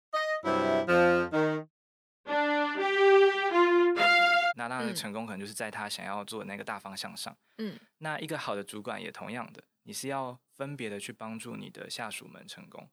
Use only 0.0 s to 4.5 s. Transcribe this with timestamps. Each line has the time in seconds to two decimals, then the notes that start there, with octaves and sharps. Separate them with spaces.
0.14 D#5
0.44 G2 C3 F#3 E4
0.88 F2 F3
1.33 D#3
2.28 D4
2.79 G4
3.52 F4
3.98 F5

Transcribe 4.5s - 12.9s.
那他的成功可能就是在他想要做的那个大方向上。嗯，那一个好的主管也同样的，你是要分别的去帮助你的下属们成功。